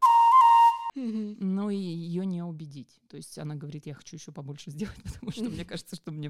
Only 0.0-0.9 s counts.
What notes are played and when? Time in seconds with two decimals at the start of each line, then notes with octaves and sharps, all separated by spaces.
0.02 C6
0.06 A#5
0.32 C6
0.41 A#5